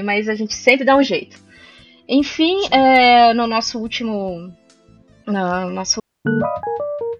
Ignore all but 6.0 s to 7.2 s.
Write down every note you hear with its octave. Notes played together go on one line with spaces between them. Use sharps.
D3 G3 G#3 A#3 A4 F#6
D5 D#5 F5 B5 D#6
A#4 G#5
D5
A#4